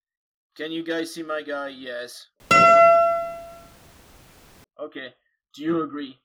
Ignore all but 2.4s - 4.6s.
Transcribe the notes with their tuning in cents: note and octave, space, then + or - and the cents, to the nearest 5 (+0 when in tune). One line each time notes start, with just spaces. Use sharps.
E5 +45